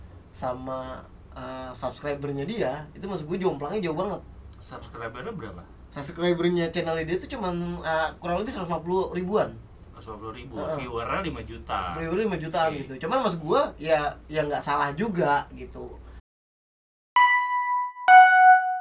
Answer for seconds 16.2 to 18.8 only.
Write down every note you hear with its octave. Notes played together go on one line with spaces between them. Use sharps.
B5
F#5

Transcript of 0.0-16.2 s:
sama eh, subscribernya dia, itu maksud gue jomplangnya jauh banget. Subscribernya berapa? Subscribernya channel dia itu cuman eh, kurang lebih 150 ribuan. 150 ribu, Heeh. viewernya 5 juta. Viewernya 5 jutaan Oke. gitu. Cuman maksud gua ya ya nggak salah juga gitu.